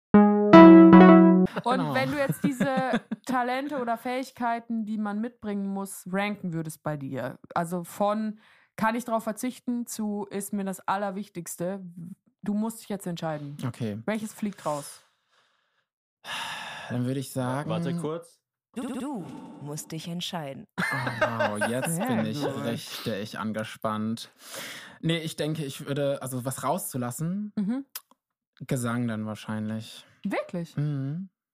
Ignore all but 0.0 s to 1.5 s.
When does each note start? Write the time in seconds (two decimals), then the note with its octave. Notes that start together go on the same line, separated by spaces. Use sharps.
0.14 G#3
0.53 F#3 E4
0.93 F#3 E4
1.00 F#4
1.09 E4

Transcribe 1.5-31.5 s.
Und Genau. wenn du jetzt diese Talente oder Fähigkeiten, die man mitbringen muss, ranken würdest bei dir, also von kann ich darauf verzichten zu ist mir das Allerwichtigste, du musst dich jetzt entscheiden. Okay, Welches fliegt raus? dann würde ich sagen. Warte kurz. Du, du musst dich entscheiden. Oh, wow, jetzt bin ich richtig angespannt. Nee, ich denke, ich würde, also was rauszulassen, Mhm. Gesang dann wahrscheinlich. Wirklich? Mhm.